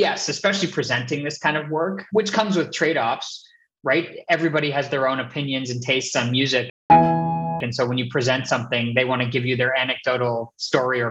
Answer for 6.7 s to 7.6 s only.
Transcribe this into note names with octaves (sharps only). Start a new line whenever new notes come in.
E3 G#5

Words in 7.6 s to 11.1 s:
And so when you present something, they want to give you their anecdotal story or